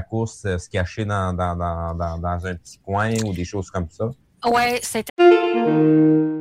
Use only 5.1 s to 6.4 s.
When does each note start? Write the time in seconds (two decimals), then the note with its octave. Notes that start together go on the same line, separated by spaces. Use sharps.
5.19 F4
5.31 A4
5.43 F4
5.54 A#3
5.66 D#3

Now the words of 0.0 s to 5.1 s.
course euh, se cacher dans, dans, dans, dans, dans un petit coin ou des choses comme ça? Ouais, c'est